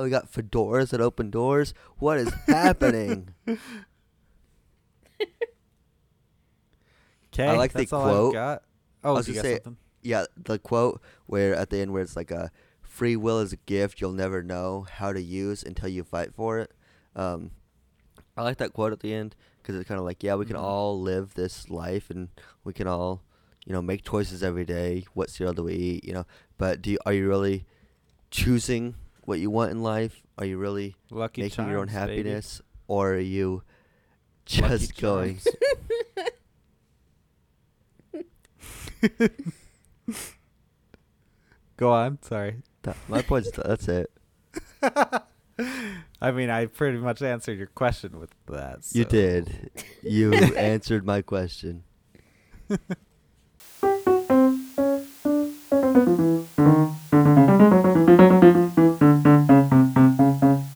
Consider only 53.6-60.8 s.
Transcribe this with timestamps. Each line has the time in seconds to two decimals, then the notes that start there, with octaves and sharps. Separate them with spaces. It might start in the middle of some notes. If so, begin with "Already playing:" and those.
53.83 G4
54.07 F#4
54.30 C4
54.78 C#4
55.25 D4
55.72 C#4
55.83 C4
55.95 B3
56.07 F3
56.19 E3
56.58 D3
56.66 D#3
57.12 D3
57.25 D3
57.37 C#3
57.48 G3
57.59 G#3
57.71 F#3
57.84 F#3
57.95 E3
58.08 F3
58.19 F#3
58.30 F#3
58.42 F3
58.55 F3
58.77 E3
59.01 D3
59.25 D3
59.49 C#3
59.71 C3
59.96 C3
60.19 C#3
60.42 C#3